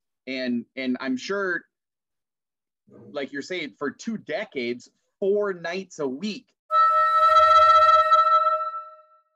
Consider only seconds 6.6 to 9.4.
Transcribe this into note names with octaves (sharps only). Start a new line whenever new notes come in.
D#5 E6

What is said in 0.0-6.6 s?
and and I'm sure, like you're saying, for two decades, four nights a week.